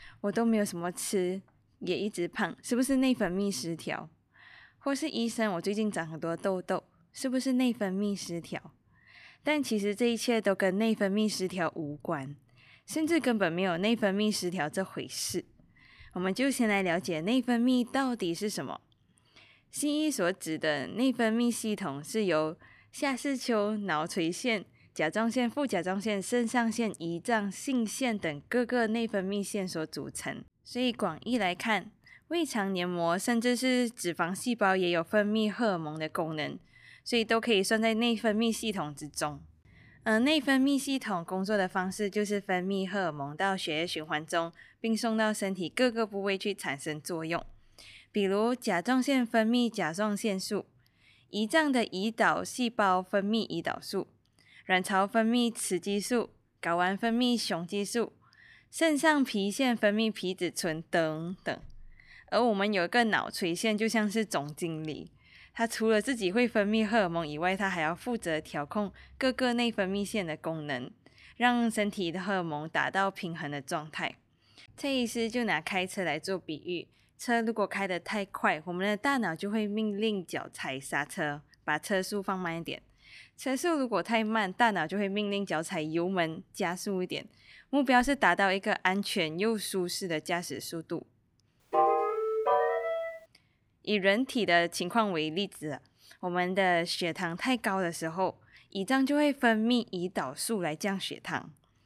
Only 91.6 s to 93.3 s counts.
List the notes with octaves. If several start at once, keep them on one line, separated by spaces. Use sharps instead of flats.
F4 G4 A#4 D#5 G5 C6
G#4
G#4
A4
A#4 C#5 D5 F#5 B5 D6
D#5
E5
E5